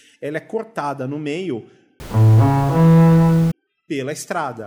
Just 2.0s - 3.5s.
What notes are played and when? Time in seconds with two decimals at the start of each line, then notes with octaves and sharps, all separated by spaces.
2.11 A2
2.41 C#3
2.71 E3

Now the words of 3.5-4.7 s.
pela estrada.